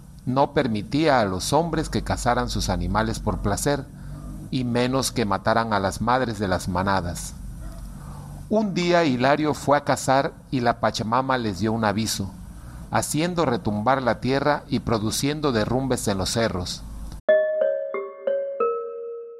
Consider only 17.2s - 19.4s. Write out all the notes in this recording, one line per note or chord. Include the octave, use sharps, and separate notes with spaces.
G4 D#5
C#5
G4
C#5
A#4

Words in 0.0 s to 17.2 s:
no permitía a los hombres que cazaran sus animales por placer, y menos que mataran a las madres de las manadas. Un día Hilario fue a cazar y la Pachamama les dio un aviso, haciendo retumbar la tierra y produciendo derrumbes en los cerros.